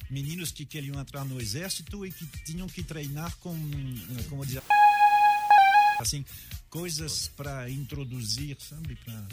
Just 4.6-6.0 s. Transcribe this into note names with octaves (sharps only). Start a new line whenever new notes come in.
G#5
G#5
G5
G#5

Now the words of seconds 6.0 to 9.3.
assim, coisas para introduzir, sabe? Pra...